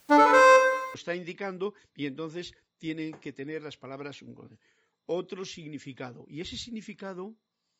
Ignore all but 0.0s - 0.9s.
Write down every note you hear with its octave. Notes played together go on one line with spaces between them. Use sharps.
D4
A4
B4
C5